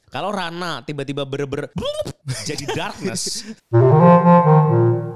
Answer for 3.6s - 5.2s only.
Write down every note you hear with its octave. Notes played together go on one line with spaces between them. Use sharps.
A#2
C3
D#3
F3
F3
D#3
A#2